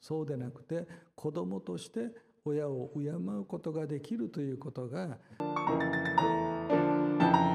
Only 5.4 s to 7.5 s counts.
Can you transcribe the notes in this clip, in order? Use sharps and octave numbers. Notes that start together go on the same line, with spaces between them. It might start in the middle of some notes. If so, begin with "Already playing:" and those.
Already playing: D3 F3 A#3 D4 A5
C#6
F2 C#3 E3 A#3 A#5
A6
A6
A6
E2 E3 A3 A#5
D3 F3 A#3 D4
F2 C#3 E3 A5
A#5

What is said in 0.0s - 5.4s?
そうでなくて子供として親を敬うことができるということが